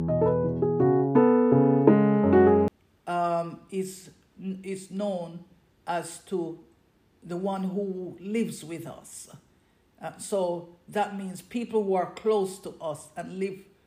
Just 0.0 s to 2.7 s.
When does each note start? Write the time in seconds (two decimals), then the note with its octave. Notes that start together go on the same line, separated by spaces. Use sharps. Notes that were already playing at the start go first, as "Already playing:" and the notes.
Already playing: E2
0.08 B2 D#5
0.21 A4
0.26 B4
0.44 E3
0.62 G#4
0.80 C#3 F#4
1.15 B3 A4
1.52 C#3
1.87 G#3
2.23 F#2
2.33 F#4
2.47 G#4